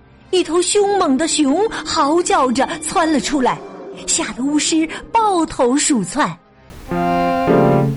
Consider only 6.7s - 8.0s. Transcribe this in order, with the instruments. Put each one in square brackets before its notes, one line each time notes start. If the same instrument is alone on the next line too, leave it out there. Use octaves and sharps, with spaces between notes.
[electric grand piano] F3 [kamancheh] C4 F5
[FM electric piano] C#3 A3 [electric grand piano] F3 A#3 [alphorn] G3